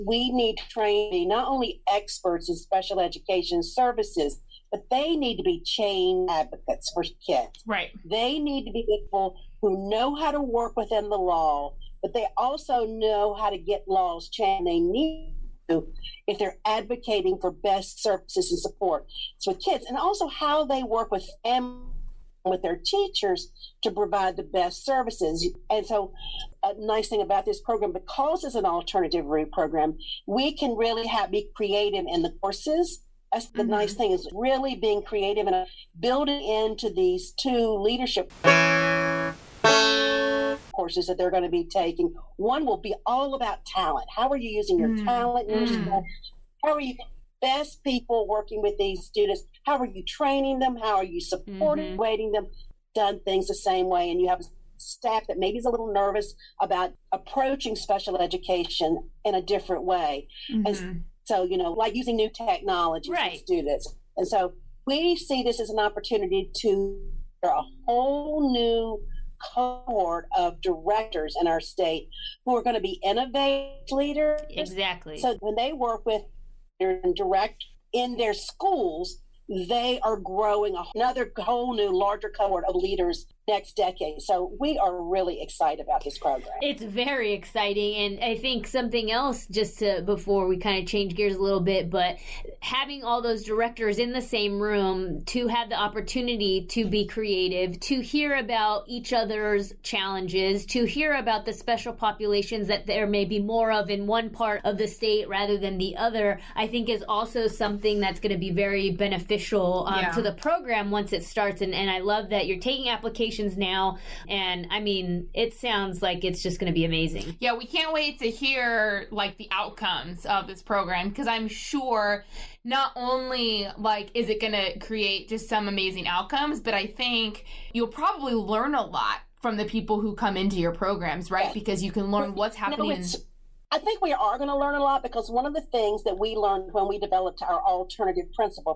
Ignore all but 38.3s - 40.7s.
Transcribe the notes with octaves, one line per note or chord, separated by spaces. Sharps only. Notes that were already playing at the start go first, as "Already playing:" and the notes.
E3 C#4 C#5
A3 C#4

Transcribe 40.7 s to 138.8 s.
courses that they're going to be taking. One will be all about talent. How are you using your mm-hmm. talent mm. school? How are you best people working with these students. How are you training them? How are you supporting mm-hmm. them? Done things the same way, and you have staff that maybe is a little nervous about approaching special education in a different way. Mm-hmm. And so, you know, like using new technology right. with students. And so we see this as an opportunity to a whole new cohort of directors in our state who are going to be innovative leaders. Exactly. So when they work with and direct in their schools, they are growing another whole new larger cohort of leaders next decade. So we are really excited about this program. It's very exciting. And I think something else, just to, before we kind of change gears a little bit, but having all those directors in the same room to have the opportunity to be creative, to hear about each other's challenges, to hear about the special populations that there may be more of in one part of the state rather than the other, I think is also something that's going to be very beneficial um, yeah. to the program once it starts. And, and I love that you're taking applications now. And I mean, it sounds like it's just going to be amazing. Yeah, we can't wait to hear like the outcomes of this program because I'm sure not only like is it going to create just some amazing outcomes, but I think you'll probably learn a lot from the people who come into your programs, right? Because you can learn what's happening. No, I think we are going to learn a lot because one of the things that we learned when we developed our alternative principal